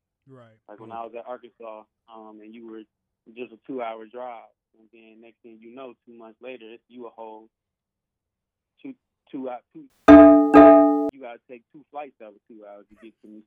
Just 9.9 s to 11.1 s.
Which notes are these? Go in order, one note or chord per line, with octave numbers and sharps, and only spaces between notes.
D4 A4 E5
D4 A4 E5